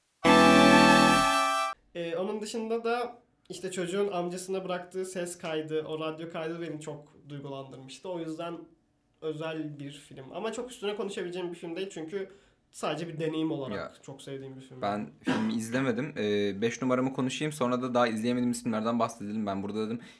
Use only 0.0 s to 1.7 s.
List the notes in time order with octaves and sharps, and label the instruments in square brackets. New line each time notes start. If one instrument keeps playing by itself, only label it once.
[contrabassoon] E1 [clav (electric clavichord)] E3 [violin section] C#4 A5 [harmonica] E5 G5 D6